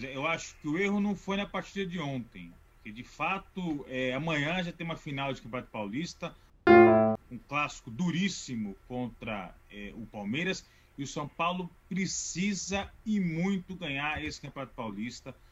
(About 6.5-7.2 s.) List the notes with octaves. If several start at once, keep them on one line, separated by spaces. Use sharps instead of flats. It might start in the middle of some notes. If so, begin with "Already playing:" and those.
A2 F4
E4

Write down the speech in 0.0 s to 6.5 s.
Eu acho que o erro não foi na partida de ontem. Que de fato, é, amanhã já tem uma final de Campeonato Paulista,